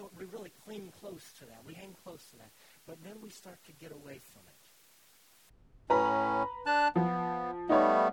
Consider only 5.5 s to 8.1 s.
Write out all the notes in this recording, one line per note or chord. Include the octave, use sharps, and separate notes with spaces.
A2 C#4 B4 A#5 B5
D4 A5 F#6
F3 B3
G3 A3 B3 D#4 C#5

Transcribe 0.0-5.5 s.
we really cling close to that. We hang close to that. But then we start to get away from it.